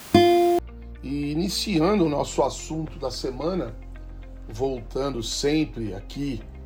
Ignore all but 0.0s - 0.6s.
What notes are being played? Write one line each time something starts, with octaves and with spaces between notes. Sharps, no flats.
F4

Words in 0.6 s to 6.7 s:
e iniciando o nosso assunto da semana, voltando sempre aqui